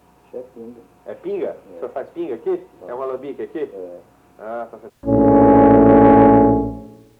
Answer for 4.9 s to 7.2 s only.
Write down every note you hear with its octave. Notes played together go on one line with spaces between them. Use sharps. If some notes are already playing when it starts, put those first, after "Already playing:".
A#1 A2 C#4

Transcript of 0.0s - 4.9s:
Isso é pinga. É pinga? É. O senhor faz pinga aqui? É uma lambique aqui? É. Ah, tá certo.